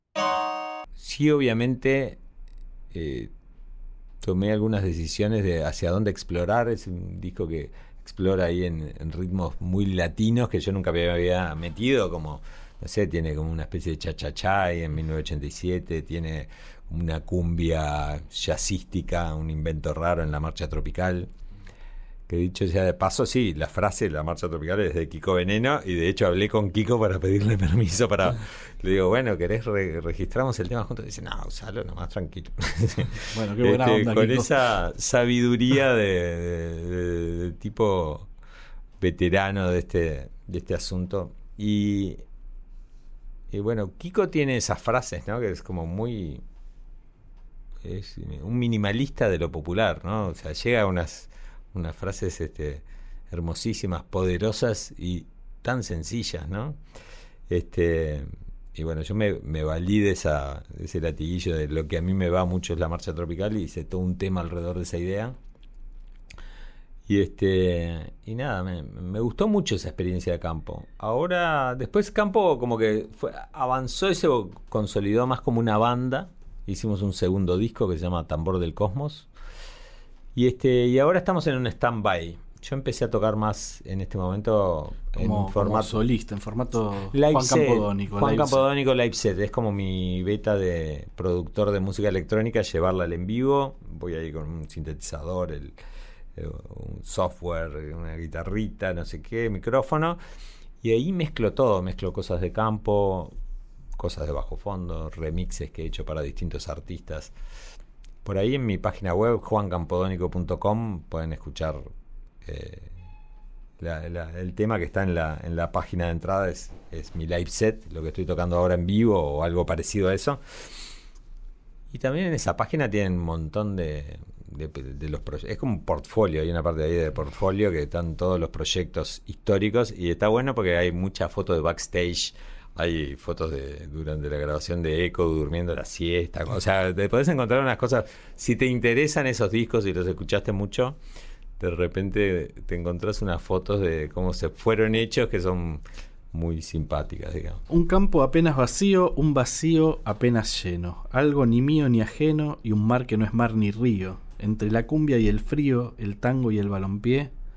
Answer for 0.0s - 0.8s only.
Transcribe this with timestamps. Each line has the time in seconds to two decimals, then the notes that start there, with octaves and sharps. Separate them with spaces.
0.16 D#4 C#5 F#5 C6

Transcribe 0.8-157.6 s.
Sí, obviamente, eh, tomé algunas decisiones de hacia dónde explorar. Es un disco que explora ahí en, en ritmos muy latinos que yo nunca me había metido, como, no sé, tiene como una especie de cha-cha-cha en 1987, tiene una cumbia jazzística, un invento raro en la marcha tropical. Que dicho sea de paso, sí, la frase de la marcha tropical es de Kiko Veneno y de hecho hablé con Kiko para pedirle permiso para... Le digo, bueno, ¿querés re- registramos el tema juntos? Dice, no, usalo nomás, tranquilo. Bueno, qué buena Este, onda, Con Kiko. esa sabiduría de, de- de- de tipo veterano de este, de este asunto. Y, y bueno, Kiko tiene esas frases, ¿no? Que es como muy... Es un minimalista de lo popular, ¿no? O sea, llega a unas, unas frases este, hermosísimas, poderosas y tan sencillas, ¿no? Este, y bueno, yo me, me valí de, esa, de ese latiguillo de lo que a mí me va mucho es la marcha tropical y hice todo un tema alrededor de esa idea. Y este y nada, me, me gustó mucho esa experiencia de campo. Ahora, después campo como que fue, avanzó y se consolidó más como una banda. Hicimos un segundo disco que se llama Tambor del Cosmos. Y este y ahora estamos en un stand-by. Yo empecé a tocar más en este momento en Como, formato como solista, en formato Live Juan set. Campodónico. Juan live set. Campodónico Live Set. Es como mi beta de productor de música electrónica, llevarla al en vivo. Voy ahí con un sintetizador, el, eh, un software, una guitarrita, no sé qué, micrófono. Y ahí mezclo todo. Mezclo cosas de campo, cosas de bajo fondo, remixes que he hecho para distintos artistas. Por ahí en mi página web, juancampodónico.com, pueden escuchar eh, el tema que está en la, en la página de entrada es, es mi live set, lo que estoy tocando ahora en vivo o algo parecido a eso. Y también en esa página tienen un montón de, de, de los proyectos. Es como un portfolio, hay una parte ahí de portfolio que están todos los proyectos históricos y está bueno porque hay mucha foto de backstage. Hay fotos de durante la grabación de Echo durmiendo la siesta. O sea, te podés encontrar unas cosas. Si te interesan esos discos y los escuchaste mucho, de repente te encontrás unas fotos de cómo se fueron hechos que son muy simpáticas, digamos. Un campo apenas vacío, un vacío apenas lleno. Algo ni mío ni ajeno y un mar que no es mar ni río. Entre la cumbia y el frío, el tango y el balompié,